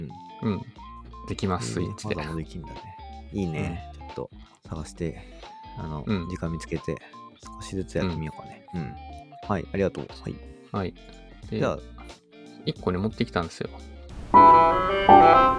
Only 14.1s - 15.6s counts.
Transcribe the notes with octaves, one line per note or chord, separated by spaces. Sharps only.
E3 B5
E3
F#3
G3
G3 G5
E3
C4